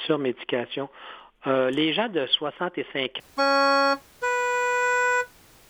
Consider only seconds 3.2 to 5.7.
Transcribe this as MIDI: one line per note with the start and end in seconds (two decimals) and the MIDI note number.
3.38 3.93 61
3.38 3.93 85
4.22 5.21 71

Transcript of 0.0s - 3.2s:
surmédication. Euh, les gens de 65